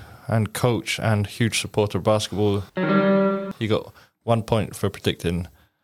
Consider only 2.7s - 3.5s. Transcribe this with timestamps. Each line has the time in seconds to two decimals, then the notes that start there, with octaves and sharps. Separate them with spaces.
2.77 F#3
2.83 D#3
2.89 G3